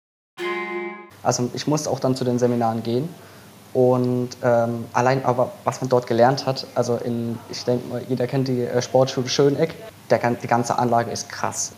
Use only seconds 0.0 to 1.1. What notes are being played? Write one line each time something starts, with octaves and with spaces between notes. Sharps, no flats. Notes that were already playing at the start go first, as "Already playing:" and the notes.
F#3 G#3 F4